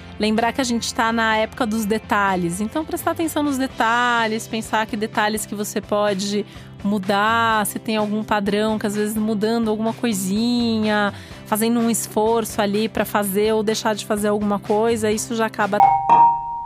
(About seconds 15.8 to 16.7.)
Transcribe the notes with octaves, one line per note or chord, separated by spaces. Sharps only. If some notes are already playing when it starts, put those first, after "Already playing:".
Already playing: G5 A#5
A#5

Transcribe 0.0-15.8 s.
Lembrar que a gente está na época dos detalhes, então prestar atenção nos detalhes, pensar que detalhes que você pode mudar, se tem algum padrão que às vezes mudando alguma coisinha, fazendo um esforço ali para fazer ou deixar de fazer alguma coisa, isso já acaba